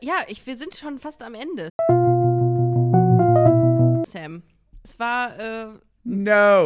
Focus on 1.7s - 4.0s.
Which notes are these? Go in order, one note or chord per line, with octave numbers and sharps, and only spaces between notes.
E5
B2 F4 F5
B2
B2
B2
B2
B2
F3 F#4 F#5
A#2
F4 F5
A#2
D#5
B2 E4 E5
B2
B2